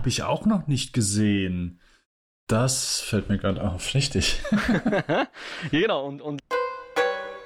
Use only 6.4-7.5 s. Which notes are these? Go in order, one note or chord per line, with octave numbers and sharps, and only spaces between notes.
B4 C5
G3 B4 C#5